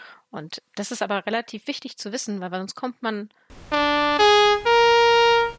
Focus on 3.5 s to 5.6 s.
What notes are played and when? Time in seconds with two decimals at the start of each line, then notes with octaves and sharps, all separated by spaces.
3.72 D4
4.19 G#4
4.66 A#4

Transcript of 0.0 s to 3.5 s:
Und das ist aber relativ wichtig zu wissen, weil sonst kommt man